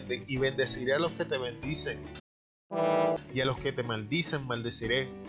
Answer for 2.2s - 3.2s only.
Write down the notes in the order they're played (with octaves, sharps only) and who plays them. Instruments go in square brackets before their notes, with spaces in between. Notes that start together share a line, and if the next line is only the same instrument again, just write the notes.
[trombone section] A2 D#3 E3 [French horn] G3